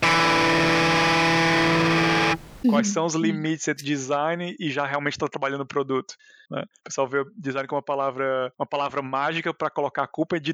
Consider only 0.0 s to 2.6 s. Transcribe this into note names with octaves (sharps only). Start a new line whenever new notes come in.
D3 E3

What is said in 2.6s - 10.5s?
Quais são os limites entre design e já realmente estar trabalhando o produto? Né? O pessoal vê design como uma palavra, uma palavra mágica para colocar a culpa de